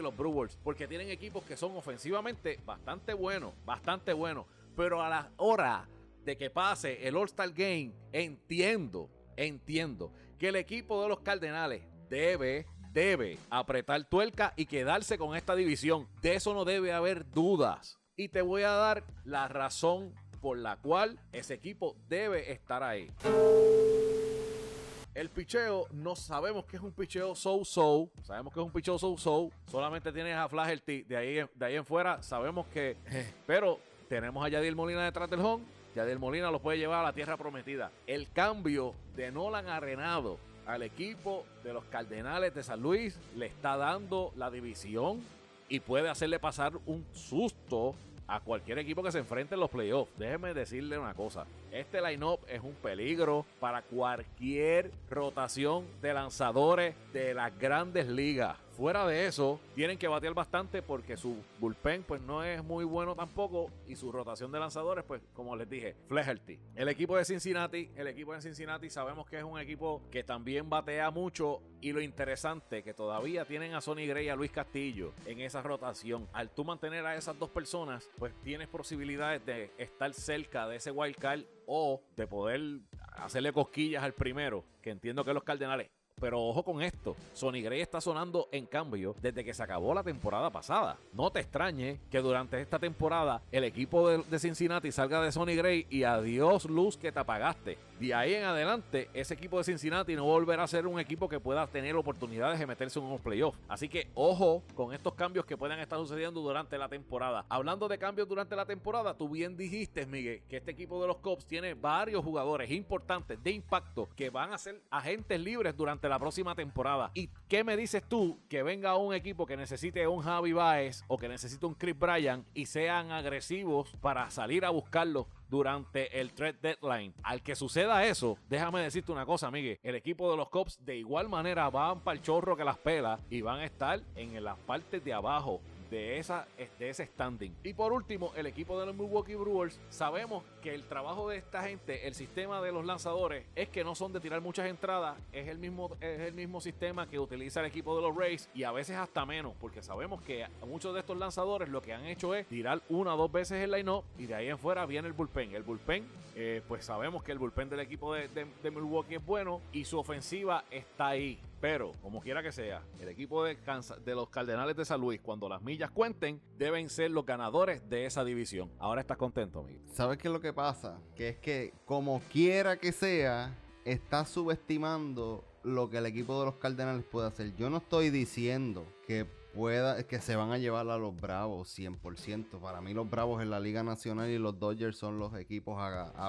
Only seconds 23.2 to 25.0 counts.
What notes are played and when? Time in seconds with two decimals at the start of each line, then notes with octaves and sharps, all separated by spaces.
23.24 C3 G#3 A3 C4